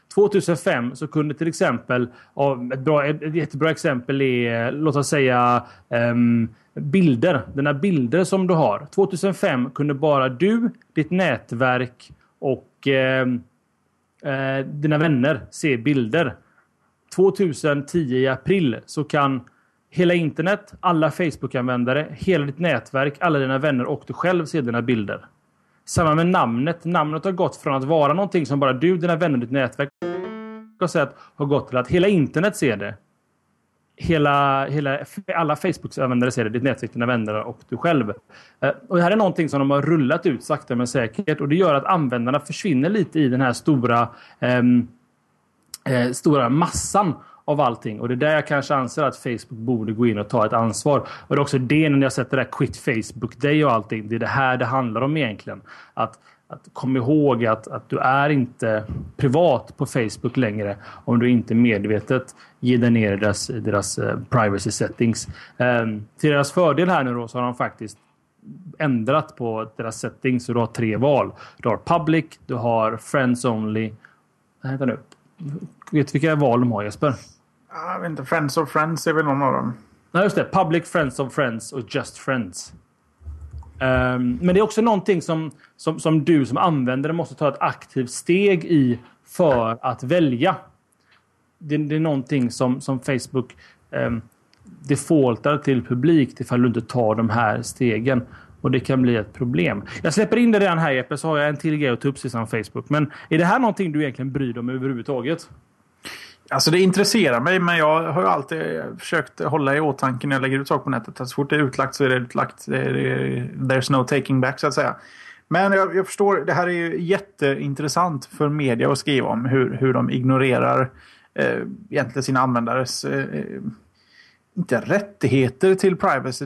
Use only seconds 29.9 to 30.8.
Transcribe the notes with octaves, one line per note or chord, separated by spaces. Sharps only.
F3
F#3
A3